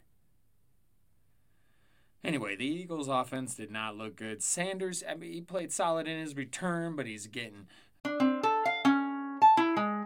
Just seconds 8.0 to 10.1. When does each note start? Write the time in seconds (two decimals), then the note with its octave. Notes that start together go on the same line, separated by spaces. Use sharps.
8.05 D4
8.20 C4
8.43 A4
8.65 F5
8.85 C#4
9.42 A5
9.57 E4
9.77 G#3